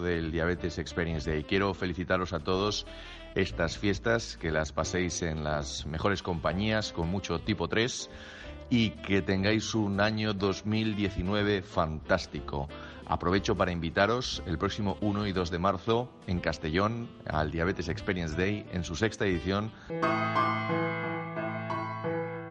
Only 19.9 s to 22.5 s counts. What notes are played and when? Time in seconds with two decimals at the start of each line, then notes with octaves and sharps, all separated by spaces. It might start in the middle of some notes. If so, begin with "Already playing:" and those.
Already playing: E3
20.02 A2 C#6 D#6
20.36 A2 C6 D6
20.69 E3
21.03 E3
21.36 A2
21.70 A2 B5 C#6
22.04 E3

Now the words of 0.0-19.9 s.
del Diabetes Experience Day. Quiero felicitaros a todos estas fiestas, que las paséis en las mejores compañías con mucho tipo 3 y que tengáis un año 2019 fantástico. Aprovecho para invitaros el próximo 1 y 2 de marzo en Castellón al Diabetes Experience Day en su sexta edición